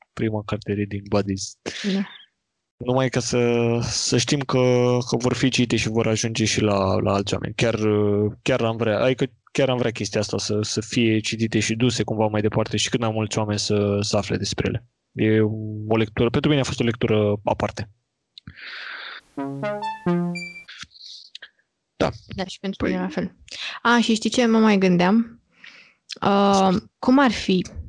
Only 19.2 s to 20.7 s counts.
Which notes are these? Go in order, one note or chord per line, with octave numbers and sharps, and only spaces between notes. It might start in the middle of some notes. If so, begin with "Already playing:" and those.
C#3
G#3
A5
F3
D7